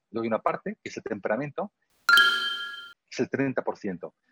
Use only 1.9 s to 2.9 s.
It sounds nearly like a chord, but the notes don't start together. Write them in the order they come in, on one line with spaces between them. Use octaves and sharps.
F6 G#6 G7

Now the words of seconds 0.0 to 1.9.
Luego hay una parte, que es el temperamento,